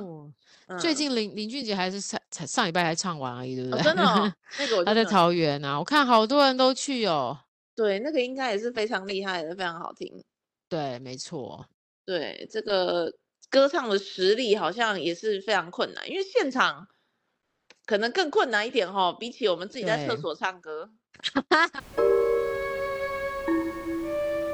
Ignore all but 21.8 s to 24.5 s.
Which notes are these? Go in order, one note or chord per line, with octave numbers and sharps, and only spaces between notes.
G4 A#4 C#5 D5
E4
D5